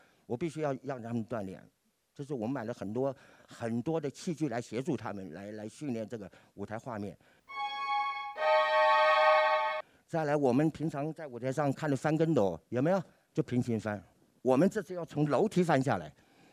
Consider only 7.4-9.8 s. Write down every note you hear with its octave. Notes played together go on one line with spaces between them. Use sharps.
G#5 C#6
D#5 G5 A5 C#6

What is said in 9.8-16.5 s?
再来，我们平常在舞台上看的翻跟斗有没有？就平行翻。我们这次要从楼梯翻下来，